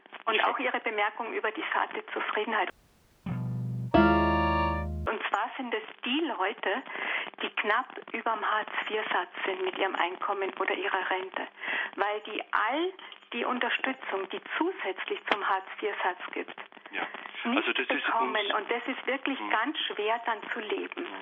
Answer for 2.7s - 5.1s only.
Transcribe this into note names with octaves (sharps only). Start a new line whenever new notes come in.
B2 F3 G3
D#2 G#3 E4 F4 C#5 D5 F5 A#5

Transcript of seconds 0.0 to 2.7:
Und auch Ihre Bemerkung über die satte Zufriedenheit.